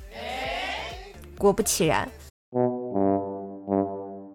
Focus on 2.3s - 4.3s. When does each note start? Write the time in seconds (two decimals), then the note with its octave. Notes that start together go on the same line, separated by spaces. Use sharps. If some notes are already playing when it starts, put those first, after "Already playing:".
2.55 B2
2.93 G2
3.69 G2